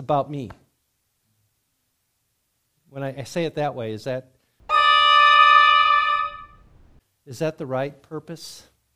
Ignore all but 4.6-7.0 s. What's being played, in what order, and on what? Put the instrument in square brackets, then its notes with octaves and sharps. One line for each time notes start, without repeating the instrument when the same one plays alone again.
[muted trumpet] D5 [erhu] D#6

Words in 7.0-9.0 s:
is that the right purpose?